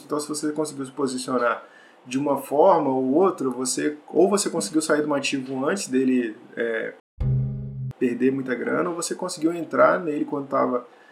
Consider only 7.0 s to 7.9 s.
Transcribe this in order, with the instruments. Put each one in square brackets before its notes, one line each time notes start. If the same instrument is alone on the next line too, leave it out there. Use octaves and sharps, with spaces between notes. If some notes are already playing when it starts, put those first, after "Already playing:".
[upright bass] C3 G#3